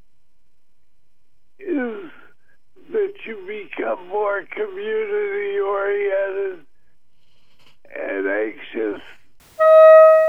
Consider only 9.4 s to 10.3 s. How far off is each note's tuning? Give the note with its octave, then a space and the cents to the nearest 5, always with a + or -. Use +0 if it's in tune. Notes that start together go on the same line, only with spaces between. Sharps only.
D#5 +35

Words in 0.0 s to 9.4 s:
is that you become more community oriented and anxious